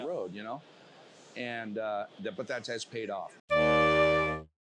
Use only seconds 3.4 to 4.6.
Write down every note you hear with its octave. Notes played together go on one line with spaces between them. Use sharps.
D#2 D5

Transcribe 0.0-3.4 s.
the road, you know. And uh, that, but that has paid off.